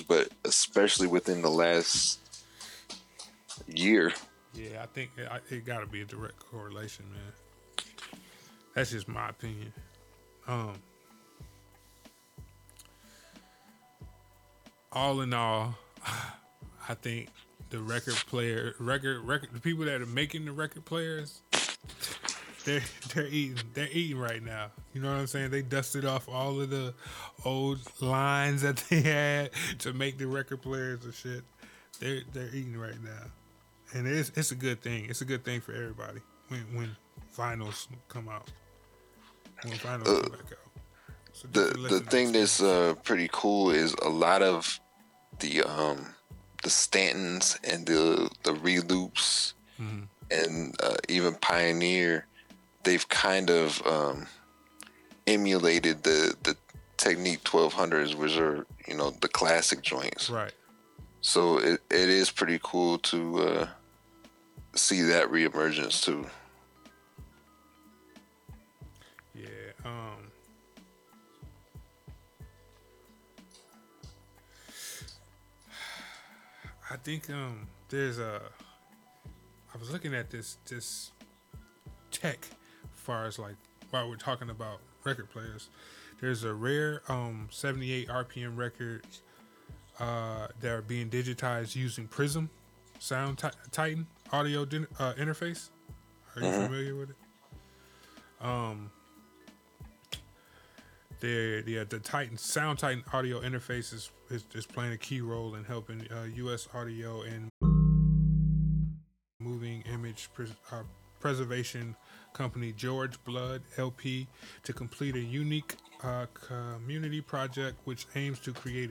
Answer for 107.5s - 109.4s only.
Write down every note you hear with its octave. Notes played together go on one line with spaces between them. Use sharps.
A1 D#3 F#3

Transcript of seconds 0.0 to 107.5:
but especially within the last year. Yeah, I think it, it got to be a direct correlation, man. That's just my opinion. Um, all in all, I think the record player, record, record, the people that are making the record players, they're they're eating, they're eating right now. You know what I'm saying? They dusted off all of the old lines that they had to make the record players and shit. They're they're eating right now, and it's it's a good thing. It's a good thing for everybody when when vinyls come out. When vinyls uh, come back out. So the the thing that's uh, pretty cool is a lot of the um the Stantons and the the reloops mm-hmm. and uh, even Pioneer, they've kind of um, emulated the the Technics 1200s, which are you know the classic joints. Right. So it, it is pretty cool to uh, see that reemergence too. Yeah. Um. I think um there's a. I was looking at this this tech, far as like while we're talking about record players. There's a rare um 78 RPM records uh, that are being digitized using Prism Sound t- Titan audio din- uh, interface. Are you mm-hmm. familiar with it? Um, the the, uh, the Titan Sound Titan audio interface is, is, is, playing a key role in helping uh, U.S. audio and